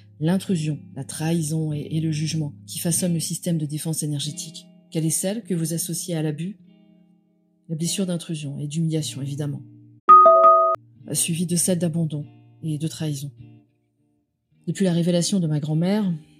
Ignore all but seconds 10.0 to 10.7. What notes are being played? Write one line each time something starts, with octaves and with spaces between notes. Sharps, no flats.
F#4 D#6
E5
C#5
D#6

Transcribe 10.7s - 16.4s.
suivie de celle d'abandon et de trahison. Depuis la révélation de ma grand-mère,